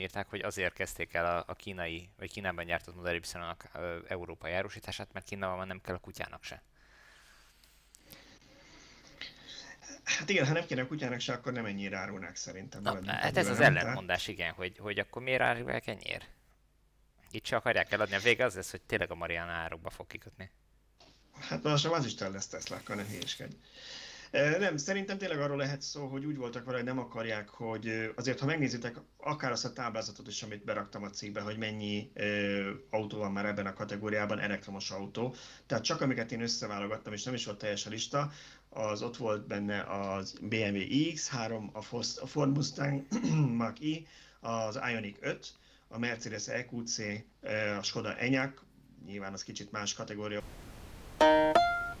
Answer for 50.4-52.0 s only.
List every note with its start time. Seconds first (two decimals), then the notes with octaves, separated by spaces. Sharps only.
51.21 D#3
51.55 F5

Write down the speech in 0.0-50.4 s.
írták, hogy azért kezdték el a, a kínai, vagy Kínában gyártott Model Y-nak európai árusítását, mert Kínában nem kell a kutyának se. Hát igen, ha nem kéne a kutyának se, akkor nem ennyire árulnák szerintem. Na, hát ez az ellentmondás, igen, hogy, hogy akkor miért árulják ennyire? Itt csak akarják eladni, a vége az lesz, hogy tényleg a Mariana árokba fog kikötni. Hát most az Isten lesz Tesla, akkor ne hülyeskedj. Nem, szerintem tényleg arról lehet szó, hogy úgy voltak vele, hogy nem akarják, hogy azért, ha megnézitek akár azt a táblázatot is, amit beraktam a cikkbe, hogy mennyi ö, autó van már ebben a kategóriában, elektromos autó. Tehát csak amiket én összeválogattam, és nem is volt teljes a lista, az ott volt benne az BMW iX3, a Ford Mustang Mach-E, az Ioniq 5, a Mercedes EQC, a Skoda Enyaq, nyilván az kicsit más kategória